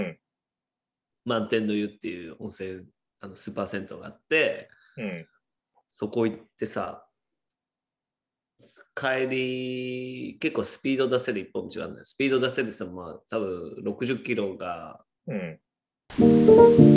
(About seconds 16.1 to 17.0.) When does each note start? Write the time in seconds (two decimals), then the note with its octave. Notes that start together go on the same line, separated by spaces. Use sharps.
16.18 D#3 G3 A#3
16.48 A4
16.58 A#4
16.78 D3 A3 D4 F4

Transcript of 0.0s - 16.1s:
うん。満天の湯っていう温泉、あのスーパー銭湯があって、うん。そこ行ってさ、帰り、結構スピード出せる一本道があるんだよ。スピード出せるさ、まあ多分60キロがうん。